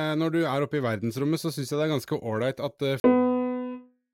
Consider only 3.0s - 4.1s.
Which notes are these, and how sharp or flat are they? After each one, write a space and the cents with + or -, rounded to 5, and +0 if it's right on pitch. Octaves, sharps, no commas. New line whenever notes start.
B3 +20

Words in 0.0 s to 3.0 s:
Når du er oppe i verdensrommet, så syns jeg det er ganske ålreit at eh,